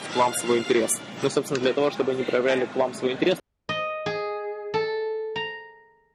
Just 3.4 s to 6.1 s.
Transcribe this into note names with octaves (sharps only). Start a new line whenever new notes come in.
D#5
G#4
A4
A#5